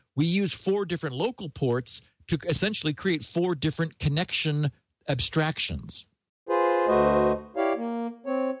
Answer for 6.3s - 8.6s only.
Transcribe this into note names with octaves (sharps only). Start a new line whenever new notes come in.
F4 G#4 B4 C5
D2 A3 F#4 B4 C5 D#5
E4 G4 C#5 D5 F5
A#3
C4 C#5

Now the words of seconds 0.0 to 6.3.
We use four different local ports to essentially create four different connection abstractions.